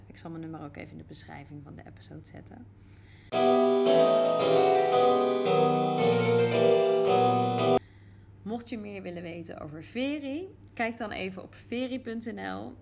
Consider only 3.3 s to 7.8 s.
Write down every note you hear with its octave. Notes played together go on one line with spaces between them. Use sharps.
B2 G3 B3 E4
E3 A3 C4 C#4
D#4
D#4
C#3 E3 G3 C4 F4
F#4
G4
B2 G#3 B3
D#3 F#3 B3
A#2 F3 A#3 A4
A#4
A4
A#4
C5
E3 G3 A#3 D5
A#2 F#3 B3
E3 G3 B3